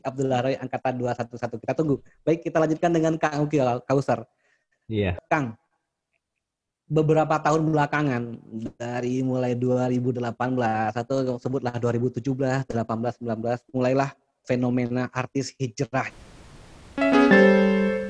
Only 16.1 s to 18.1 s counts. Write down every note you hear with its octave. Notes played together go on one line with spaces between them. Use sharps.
C#4 E5
B3 C#4 G#4
G3 A4 C5 C#5 A6